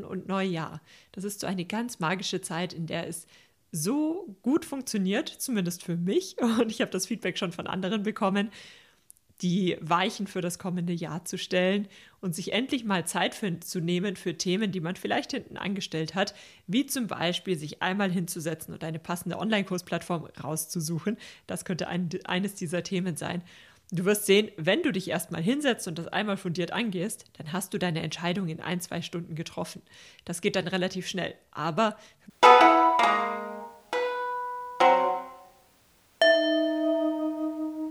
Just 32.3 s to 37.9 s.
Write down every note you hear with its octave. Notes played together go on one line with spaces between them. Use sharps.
B3 G#4 A4 B4
E4 F#5 B5
G#3 A#3
B4
F#3 C4
D#4 E5